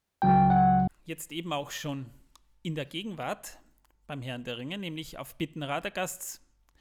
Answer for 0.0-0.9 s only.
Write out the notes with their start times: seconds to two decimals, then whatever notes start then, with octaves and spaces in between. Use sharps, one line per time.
0.22 C#2 C#3 F#3 G5
0.50 F#5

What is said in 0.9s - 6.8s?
jetzt eben auch schon in der Gegenwart beim Herrn der Ringe, nämlich auf Bitten Radagasts